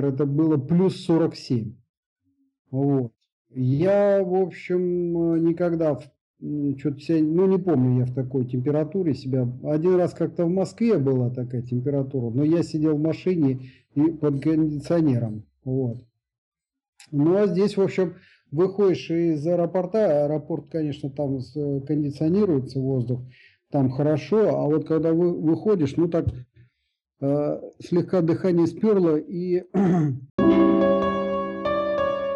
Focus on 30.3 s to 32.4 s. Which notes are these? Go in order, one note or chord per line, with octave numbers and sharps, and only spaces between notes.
G3 C#4 E4 C#5
C#5
C#5
C#5
D5
C#5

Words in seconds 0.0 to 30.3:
это было плюс 47. Вот. Я, в общем, никогда что-то себя, ну не помню я в такой температуре себя. Один раз как-то в Москве была такая температура, но я сидел в машине и под кондиционером. Вот. Ну а здесь, в общем, выходишь из аэропорта, аэропорт, конечно, там кондиционируется воздух, там хорошо, а вот когда вы выходишь, ну так э, слегка дыхание сперло и